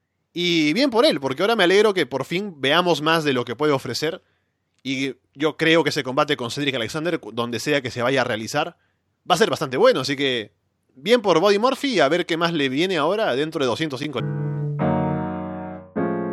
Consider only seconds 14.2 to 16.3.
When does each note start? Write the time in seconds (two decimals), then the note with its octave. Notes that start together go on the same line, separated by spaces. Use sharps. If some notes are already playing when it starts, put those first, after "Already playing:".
Already playing: G#2 D3 E3
14.79 F#2 D#3 F#3 A#3 D#4
15.96 A2 F3 G#3 C#4 F4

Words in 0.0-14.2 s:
Y bien por él, porque ahora me alegro que por fin veamos más de lo que puede ofrecer. Y yo creo que ese combate con Cedric Alexander, donde sea que se vaya a realizar, va a ser bastante bueno. Así que bien por Body Murphy y a ver qué más le viene ahora dentro de 205